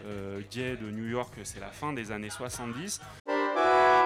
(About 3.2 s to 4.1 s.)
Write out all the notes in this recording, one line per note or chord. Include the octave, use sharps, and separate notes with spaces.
D4 G4 A#4 C5 A5 B5
E4 F#4 B4 E5 G#5 D6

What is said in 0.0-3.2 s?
gays de New York, c'est la fin des années 70.